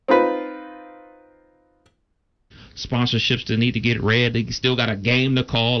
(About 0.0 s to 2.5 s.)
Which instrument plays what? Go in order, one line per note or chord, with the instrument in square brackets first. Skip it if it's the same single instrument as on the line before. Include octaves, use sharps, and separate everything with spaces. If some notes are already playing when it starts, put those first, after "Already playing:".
[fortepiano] C4 D#4 F4 B4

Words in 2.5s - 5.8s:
sponsorships that need to get read. They still got a game to call.